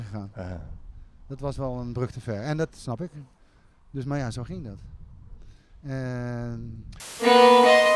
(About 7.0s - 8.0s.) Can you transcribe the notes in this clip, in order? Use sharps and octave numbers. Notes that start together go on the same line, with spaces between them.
A#3 B3
D#5 C6